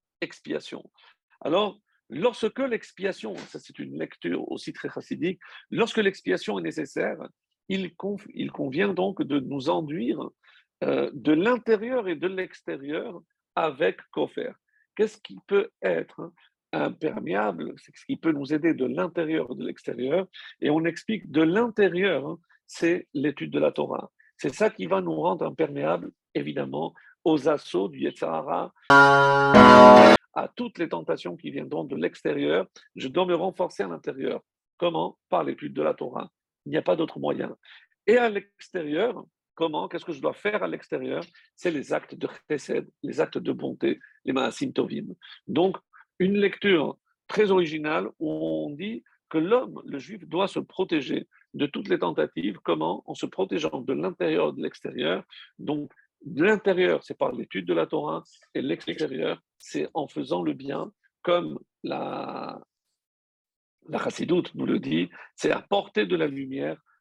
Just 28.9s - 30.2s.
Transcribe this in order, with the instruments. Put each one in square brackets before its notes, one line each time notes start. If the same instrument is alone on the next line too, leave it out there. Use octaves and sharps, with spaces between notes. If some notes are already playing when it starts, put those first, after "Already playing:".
Already playing: [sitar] C#3
[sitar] B2 [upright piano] G#3 B3 D#4
[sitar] A2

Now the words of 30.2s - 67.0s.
à toutes les tentations qui viendront de l'extérieur. Je dois me renforcer à l'intérieur. Comment? Par l'étude de la Torah. Il n'y a pas d'autre moyen. Et à l'extérieur, comment? Qu'est-ce que je dois faire à l'extérieur? C'est les actes de chesed, les actes de bonté, les maasim tovim. Donc, une lecture très original où on dit que l'homme, le juif, doit se protéger de toutes les tentatives. Comment? En se protégeant de l'intérieur et de l'extérieur. Donc, l'intérieur, c'est par l'étude de la Torah, et l'extérieur, c'est en faisant le bien, comme la, la Chassidoute nous le dit, c'est apporter de la lumière